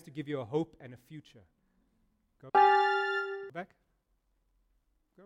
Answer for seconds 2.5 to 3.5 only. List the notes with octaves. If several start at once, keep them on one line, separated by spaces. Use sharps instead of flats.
G4 G#5 F6 A6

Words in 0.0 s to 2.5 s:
to give you a hope and a future. Go